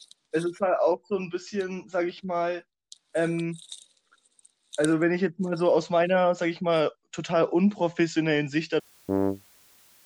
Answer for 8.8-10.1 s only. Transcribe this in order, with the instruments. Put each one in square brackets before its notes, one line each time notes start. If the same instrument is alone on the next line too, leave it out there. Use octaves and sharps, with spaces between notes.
[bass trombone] G2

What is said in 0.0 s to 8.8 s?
Es ist halt auch so ein bisschen, sage ich mal, ähm, also wenn ich jetzt mal so aus meiner, sage ich mal, total unprofessionellen Sicht da